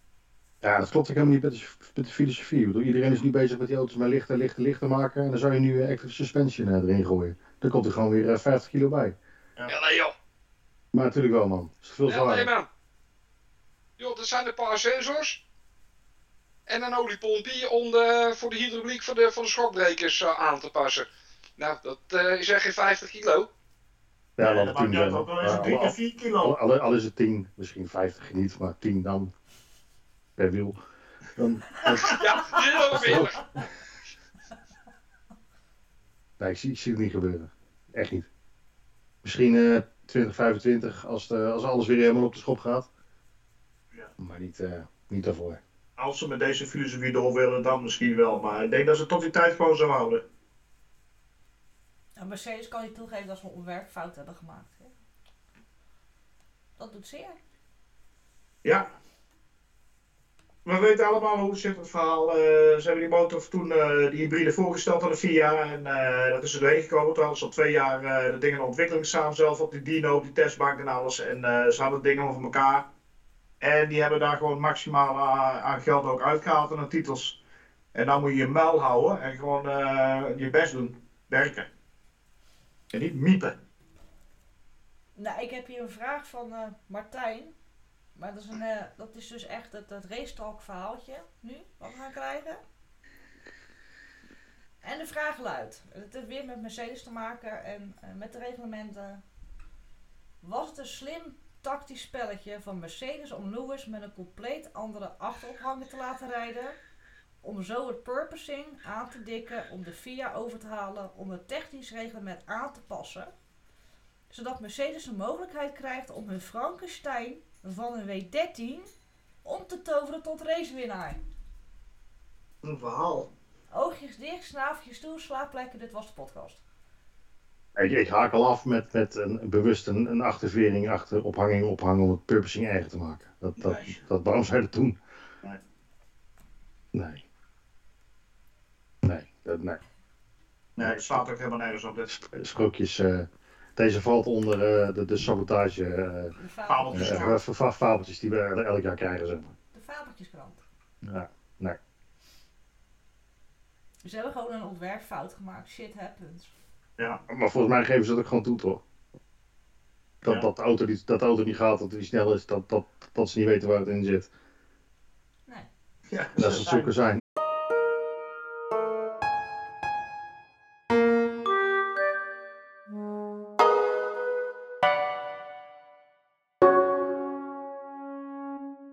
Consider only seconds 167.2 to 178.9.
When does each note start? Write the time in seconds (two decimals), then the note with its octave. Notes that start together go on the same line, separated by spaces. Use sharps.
167.36 D#5 A#5
167.70 A#4
168.71 A3
169.22 G#5
169.83 G#5
170.90 A#3
171.46 G4 D6
171.97 D5 G6
172.87 G#3
173.59 G#4 A#4 B4 D#5
174.16 B4
174.83 D5 F#5 B5
176.62 C#4 F#4 C#5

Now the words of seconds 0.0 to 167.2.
Ja, dat klopt ook helemaal niet met de, met de filosofie. Ik bedoel, iedereen is nu bezig met die auto's maar lichter, lichter, lichter maken. En dan zou je nu eh, active suspension eh, erin gooien. Dan komt er gewoon weer eh, 50 kilo bij. Ja, nee joh. Maar natuurlijk wel, man. Het is veel Ja, nee zwaarder. man. Joh, er zijn een paar sensors. En een oliepompje om de, voor de hydrauliek voor de, voor de schokbrekers eh, aan te passen. Nou, dat eh, is echt geen 50 kilo. Ja, wel dat de 10 maakt niet uit, zijn. ook al is het Ja, 3 al- of 4 kilo. al, al, al is het 10, misschien 50 niet, maar 10 dan. Per wiel. Dan, dat- Ja, heel eerlijk. nee, ik zie, ik zie het niet gebeuren. Echt niet. Misschien eh 2025 als, de, als alles weer helemaal op de schop gaat. Ja. Maar niet, eh, niet daarvoor. Als ze met deze filosofie door willen, dan misschien wel. Maar ik denk dat ze tot die tijd gewoon zo houden. En Mercedes kan niet toegeven dat ze een ontwerpfout hebben gemaakt. Hè? Dat doet zeer. Ja. We weten allemaal hoe het zit, het verhaal. Eh, ze hebben die motor toen, eh, die hybride voorgesteld aan de FIA. En eh, dat is er doorheen gekomen. Toen hadden ze al twee jaar eh, de dingen in ontwikkeling staan. Zelf op die dyno, op die testbank en alles. En eh, ze hadden dingen over elkaar. En die hebben daar gewoon maximaal aan, aan geld ook uitgehaald en aan titels. En dan moet je je muil houden en gewoon eh, je best doen. Werken. En niet miepen. Nou, ik heb hier een vraag van eh, Martijn. Maar dat is, een, eh, dat is dus echt het, het racetalk verhaaltje nu, wat we gaan krijgen. En de vraag luidt, het heeft weer met Mercedes te maken en eh, met de reglementen. Was het een slim tactisch spelletje van Mercedes om Lewis met een compleet andere achterophanger te laten rijden? Om zo het purposing aan te dikken om de FIA over te halen om het technisch reglement aan te passen zodat Mercedes de mogelijkheid krijgt om hun Frankenstein van een W13 om te toveren tot racewinnaar. Een verhaal. Oogjes dicht, snaveltjes toe, slaapplekken, dit was de podcast. Ik, ik haak al af met, met een, bewust een, een achtervering achter ophanging ophangen om het purposing erger te maken. Dat, dat, Nee. dat, waarom zou je dat doen? Nee. Nee. Nee, dat, nee. Nee, het slaat ook helemaal nergens op. Dit. Sprookjes, eh, deze valt onder eh, de, de sabotage eh, De, Fabeltjes. fabeltjes, fa- fa- fabeltjes die we elk jaar krijgen, zeg maar. de fabeltjeskrant. Ja. Ze hebben gewoon een ontwerpfout gemaakt. Shit happens. Ja. Maar volgens mij geven ze dat ook gewoon toe, toch? Dat, Ja. dat, de auto die, dat de auto niet gaat, dat die snel is, dat, dat, dat ze niet weten waar het in zit. Nee. Ja, Dat ze het zoeken zijn.